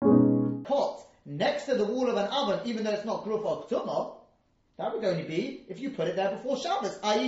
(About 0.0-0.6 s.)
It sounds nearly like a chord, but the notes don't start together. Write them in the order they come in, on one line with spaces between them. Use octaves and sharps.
C#4 G#3 B2 D#4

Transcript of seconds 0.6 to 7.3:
pot next to the wall of an oven, even though it's not Kuruf or that would only be if you put it there before Shabbos, i.e.